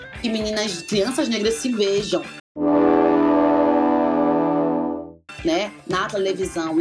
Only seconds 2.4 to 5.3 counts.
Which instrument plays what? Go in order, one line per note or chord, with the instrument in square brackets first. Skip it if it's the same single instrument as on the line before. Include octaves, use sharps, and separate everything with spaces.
[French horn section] E2 D4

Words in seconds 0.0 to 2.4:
que meninas, crianças negras se vejam,